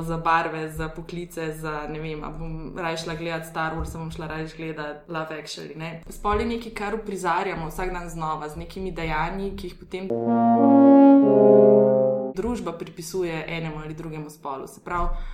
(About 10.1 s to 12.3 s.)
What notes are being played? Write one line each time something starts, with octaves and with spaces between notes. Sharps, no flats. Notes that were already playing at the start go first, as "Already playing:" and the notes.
Already playing: A#2
A#3
C#4
C3 G#3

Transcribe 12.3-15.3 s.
družba pripisuje enemu ali drugemu spolu. Se pravi,